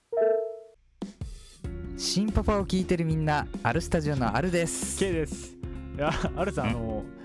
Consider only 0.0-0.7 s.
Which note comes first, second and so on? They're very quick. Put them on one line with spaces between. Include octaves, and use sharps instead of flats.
A#4 E5 A4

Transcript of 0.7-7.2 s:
新パパを聞いてるみんな、アルスタジオのアルです。K です。いや、アルさん、あの、